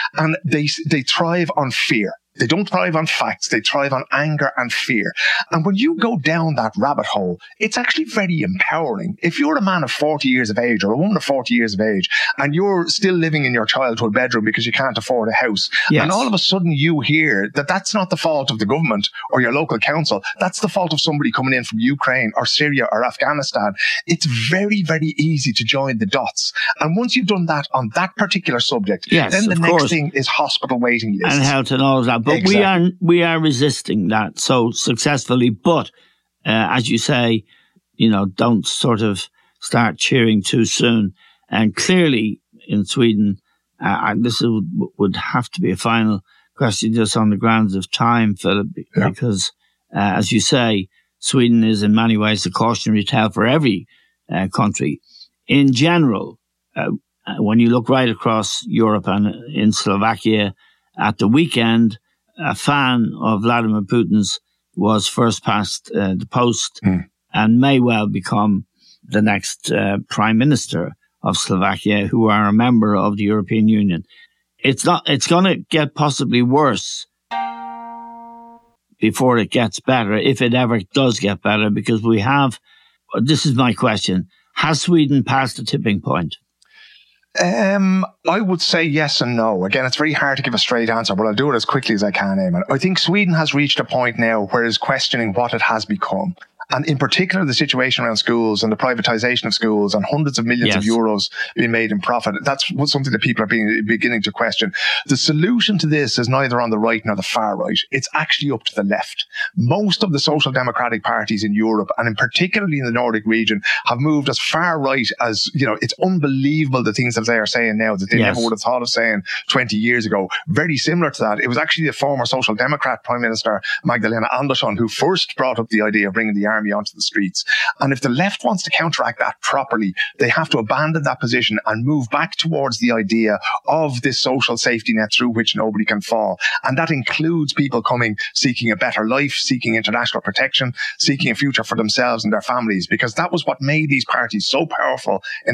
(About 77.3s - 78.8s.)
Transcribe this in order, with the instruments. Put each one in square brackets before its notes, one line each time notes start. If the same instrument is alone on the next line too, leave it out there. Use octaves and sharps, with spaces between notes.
[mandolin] A#3 F5 G5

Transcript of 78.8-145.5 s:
before it gets better, if it ever does get better, because we have, this is my question, has Sweden passed the tipping point? Um, I would say yes and no. Again, it's very hard to give a straight answer, but I'll do it as quickly as I can, Eamon. I think Sweden has reached a point now where it's questioning what it has become and in particular the situation around schools and the privatization of schools and hundreds of millions yes. of euros being made in profit. That's something that people are being, beginning to question. The solution to this is neither on the right nor the far right. It's actually up to the left. Most of the social democratic parties in Europe and in particularly in the Nordic region have moved as far right as, you know, it's unbelievable the things that they are saying now that they yes. never would have thought of saying 20 years ago. Very similar to that. It was actually the former social democrat prime minister Magdalena Andersson who first brought up the idea of bringing the army army onto the streets. And if the left wants to counteract that properly, they have to abandon that position and move back towards the idea of this social safety net through which nobody can fall. And that includes people coming seeking a better life, seeking international protection, seeking a future for themselves and their families, because that was what made these parties so powerful in